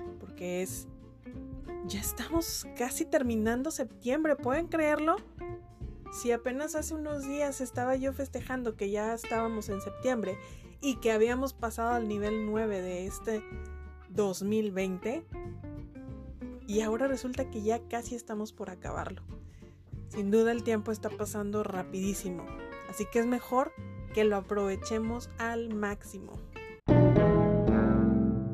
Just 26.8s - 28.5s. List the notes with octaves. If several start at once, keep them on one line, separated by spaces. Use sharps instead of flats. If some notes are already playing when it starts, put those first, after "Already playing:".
B1 E2 B2 D4
A#1 E3 G#3
C2 A2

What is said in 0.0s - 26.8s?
porque es... Ya estamos casi terminando septiembre, ¿pueden creerlo? Si apenas hace unos días estaba yo festejando que ya estábamos en septiembre y que habíamos pasado al nivel 9 de este 2020, y ahora resulta que ya casi estamos por acabarlo. Sin duda el tiempo está pasando rapidísimo, así que es mejor que lo aprovechemos al máximo.